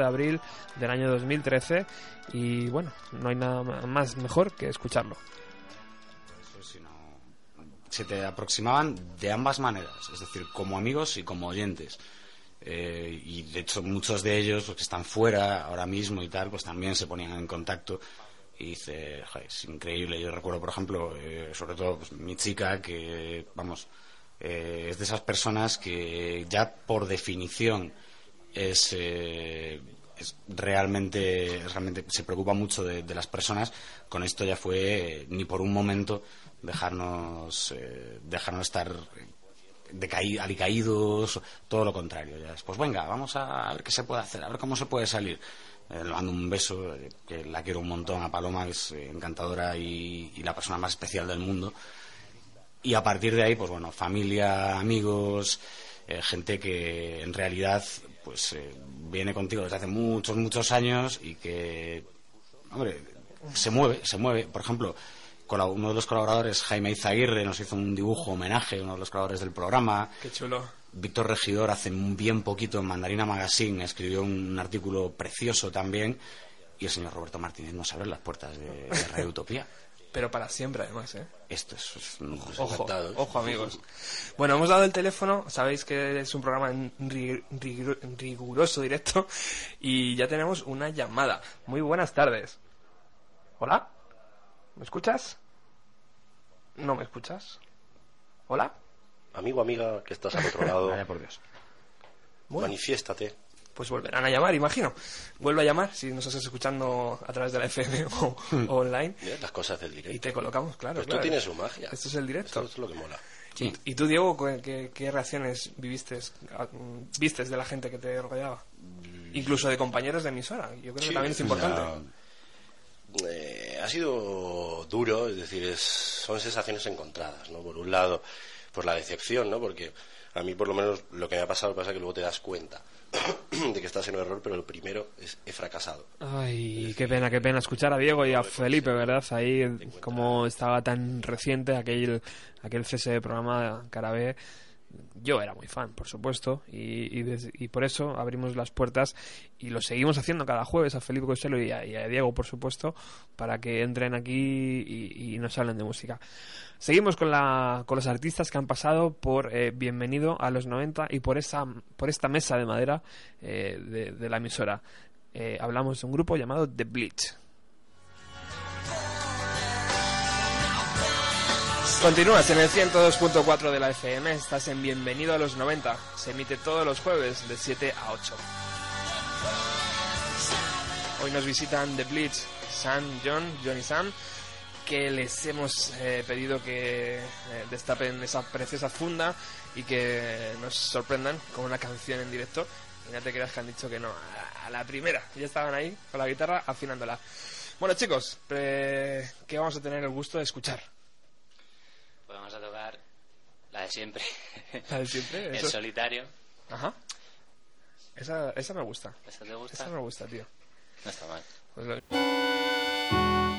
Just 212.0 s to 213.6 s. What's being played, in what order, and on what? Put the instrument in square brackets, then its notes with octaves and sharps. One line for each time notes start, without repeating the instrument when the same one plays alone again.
[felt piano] C#4 [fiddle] D4 F#5 [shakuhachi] B4
[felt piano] E1 [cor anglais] F#4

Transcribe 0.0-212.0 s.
abril del año 2013 y bueno, no hay nada más mejor que escucharlo. Se te aproximaban de ambas maneras, es decir, como amigos y como oyentes. Eh, y de hecho muchos de ellos, los que están fuera ahora mismo y tal, pues también se ponían en contacto y dice, "Joder, es increíble. Yo recuerdo, por ejemplo, eh, sobre todo pues, mi chica, que, vamos, eh, es de esas personas que ya por definición es, eh, es realmente, realmente se preocupa mucho de, de las personas. Con esto ya fue ni por un momento dejarnos, dejarnos estar decaí- alicaídos, todo lo contrario. Ya es, pues venga, vamos a ver qué se puede hacer, a ver cómo se puede salir. Eh, le mando un beso, eh, que la quiero un montón a Paloma, es eh, encantadora y, y la persona más especial del mundo. Y a partir de ahí, pues bueno, familia, amigos, gente que en realidad pues viene contigo desde hace muchos, muchos años y que, hombre, se mueve, se mueve. Por ejemplo, uno de los colaboradores, Jaime Izaguirre, nos hizo un dibujo homenaje, uno de los colaboradores del programa. Qué chulo. Víctor Regidor hace un bien poquito en Mandarina Magazine escribió un artículo precioso también y el señor Roberto Martínez nos abre las puertas de, de Radio Utopía. Pero para siempre, además, ¿eh? Esto es, Ojo, ojo amigos. Bueno, hemos dado el teléfono, sabéis que es un programa en ri- ri- riguroso directo y ya tenemos una llamada. Muy buenas tardes. ¿Hola? ¿Me escuchas? ¿No me escuchas? ¿Hola? Amigo, amiga, que estás al otro lado. Vaya por Dios. Bueno. Manifiéstate. Pues volverán a llamar, imagino. Vuelve a llamar si nos estás escuchando a través de la FM o, o online. Mira las cosas del directo. Y te colocamos, claro. Pues tú tienes su magia. Esto es el directo. Esto es lo que mola. ¿Y, y tú, Diego, qué, qué- reacciones viviste, vistes de la gente que te rodeaba? Incluso de compañeros de emisora. Yo creo que también es importante. Eh, ha sido duro, es decir, es, son sensaciones encontradas, ¿no? Por un lado, pues la decepción, ¿no? Porque a mí, por lo menos, lo que me ha pasado pasa que luego te das cuenta de que estás en un error, pero lo primero es he fracasado. Ay, qué pena, qué pena escuchar a Diego y a Felipe, ¿verdad? Ahí, como estaba tan reciente aquel, aquel cese de programa Carabé, yo era muy fan, por supuesto, y, por eso abrimos las puertas y lo seguimos haciendo cada jueves a Felipe Costello y a, Diego, por supuesto, para que entren aquí y, nos hablen de música. Seguimos con, la, con los artistas que han pasado por eh, Bienvenido a los 90 y por, esa, por esta mesa de madera eh, de, de la emisora. Eh, hablamos de un grupo llamado The Bleach. Continúas en el 102.4 de la FM, estás en Bienvenido a los 90. Se emite todos los jueves de 7 a 8. Hoy nos visitan The Bleach, Sam, John, John y Sam, que les hemos eh, pedido que eh, destapen esa preciosa funda y que nos sorprendan con una canción en directo. Y no te creas que han dicho que no, a, la primera. Ya estaban ahí con la guitarra afinándola. Bueno chicos, eh, ¿qué vamos a tener el gusto de escuchar? Pues vamos a tocar la de siempre. La de siempre, El eso. solitario. Ajá. Esa, esa me gusta. ¿Esa te gusta? Esa me gusta, tío. No está mal. Pues los